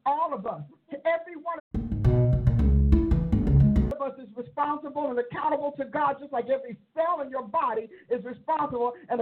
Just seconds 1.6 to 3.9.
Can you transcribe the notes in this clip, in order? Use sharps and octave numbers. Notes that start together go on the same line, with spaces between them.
A#3
G#2
B2
B2
A#2
C#2
E4
E3
G1
C#2
G#3
B1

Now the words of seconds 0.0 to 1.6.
all of us. Every one